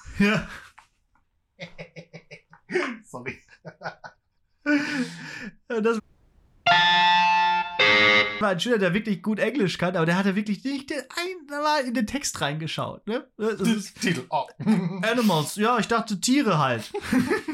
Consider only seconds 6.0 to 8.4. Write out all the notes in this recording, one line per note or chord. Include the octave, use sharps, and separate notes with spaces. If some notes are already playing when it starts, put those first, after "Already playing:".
F5 A5
G#4 C5